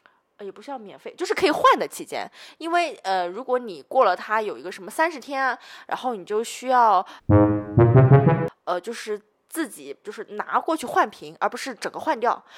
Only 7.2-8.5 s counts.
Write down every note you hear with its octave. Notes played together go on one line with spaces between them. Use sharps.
G#2
A#2
C3
C#3
E3